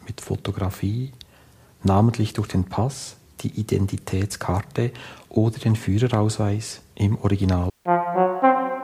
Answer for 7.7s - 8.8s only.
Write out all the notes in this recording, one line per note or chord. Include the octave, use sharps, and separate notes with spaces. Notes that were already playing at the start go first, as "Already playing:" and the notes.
F3
F#3
C4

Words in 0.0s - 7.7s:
mit Fotografie, namentlich durch den Pass, die Identitätskarte oder den Führerausweis im Original